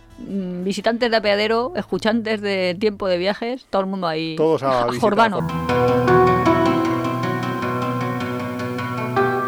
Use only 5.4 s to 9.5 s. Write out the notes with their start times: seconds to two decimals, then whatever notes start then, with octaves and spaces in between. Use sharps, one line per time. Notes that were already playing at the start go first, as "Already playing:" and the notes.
Already playing: E2
5.49 C4
5.69 B2 B3
5.88 C4
6.08 E2 F#4
6.27 F#3
6.46 F#3 E4
6.65 C4
6.85 B2
7.04 C4
7.23 F#3
7.43 C4
7.62 B2
7.82 C4
8.01 F#3
8.20 B2
8.39 B2
8.59 B2
8.78 B2
8.97 A3
9.16 B2 G4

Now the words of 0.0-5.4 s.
Mm, Visitantes de apeadero, escuchantes de tiempo de viajes, todo el mundo ahí. Todos a jordanos.